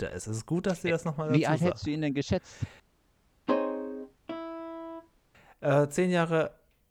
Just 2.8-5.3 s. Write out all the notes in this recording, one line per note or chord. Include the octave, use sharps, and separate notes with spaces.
C4 D#4 G#4 C5 C#5 D#5
E4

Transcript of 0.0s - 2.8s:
er ist. Es ist gut, dass sie das nochmal dazu Wie alt sagen. hättest du ihn denn geschätzt?